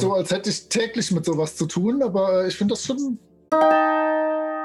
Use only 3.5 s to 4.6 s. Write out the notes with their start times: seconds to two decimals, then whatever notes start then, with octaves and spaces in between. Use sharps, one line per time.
3.52 D#4
3.61 G5
3.71 A5